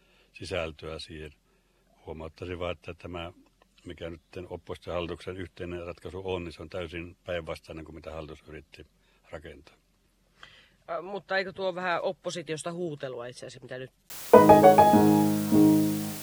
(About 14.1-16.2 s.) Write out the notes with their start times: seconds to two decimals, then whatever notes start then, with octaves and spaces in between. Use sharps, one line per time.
14.33 G#2 D#3 B4 D#5
14.49 D#5 G#5
14.63 C#5 F#5
14.78 D#5 G#5
14.93 G#2 D#3
15.52 G#2 D#3